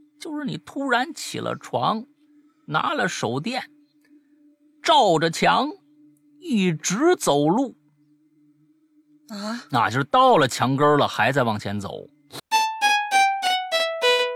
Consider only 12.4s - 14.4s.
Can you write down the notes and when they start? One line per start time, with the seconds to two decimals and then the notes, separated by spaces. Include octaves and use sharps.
12.52 A5
12.82 G#5
13.11 G5
13.42 F#5
13.72 E5
14.02 B4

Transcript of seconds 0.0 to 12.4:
就是你突然起了床，拿了手电，照着墙，一直走路，啊，那就是到了墙根了，还在往前走。”